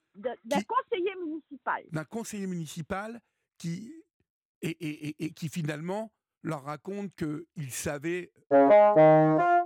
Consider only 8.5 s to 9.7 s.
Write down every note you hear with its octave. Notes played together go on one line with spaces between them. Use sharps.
C#3
G#3
D#3
F4